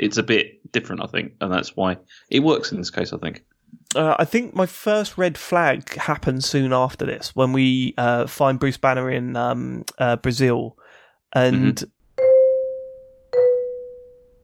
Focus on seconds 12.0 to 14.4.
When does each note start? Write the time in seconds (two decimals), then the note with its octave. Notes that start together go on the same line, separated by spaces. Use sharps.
12.18 C5
13.33 B4